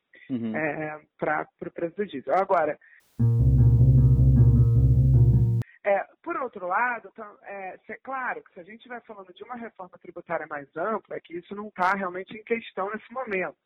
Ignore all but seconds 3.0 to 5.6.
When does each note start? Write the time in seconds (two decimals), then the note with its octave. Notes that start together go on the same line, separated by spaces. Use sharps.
3.20 A#2
3.39 C2
3.58 A#2
3.78 C2
3.98 A#2
4.17 C2
4.36 A#2
4.55 A#2
4.75 C2
4.95 C2
5.14 A#2
5.33 F#3